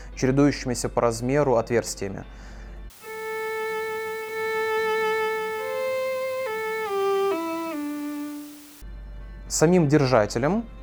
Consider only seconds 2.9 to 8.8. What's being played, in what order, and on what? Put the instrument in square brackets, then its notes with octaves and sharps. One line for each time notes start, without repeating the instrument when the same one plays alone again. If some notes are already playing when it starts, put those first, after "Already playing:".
[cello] A4
A4
C5
A4
G4
E4
D4